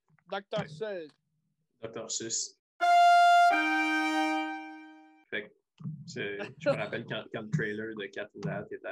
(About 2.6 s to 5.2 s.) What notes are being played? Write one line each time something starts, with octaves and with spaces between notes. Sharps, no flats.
F5
D#4 G5